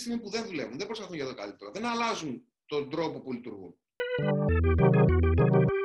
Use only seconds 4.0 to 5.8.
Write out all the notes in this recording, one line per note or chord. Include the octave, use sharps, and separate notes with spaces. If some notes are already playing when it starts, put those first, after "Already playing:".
Already playing: B4
D3 G3
E2 A4
G4
C3 D#3 F#3 G4
G#4
E2 F#4
G4
C3 D#3 F#3 G#4
G4
G4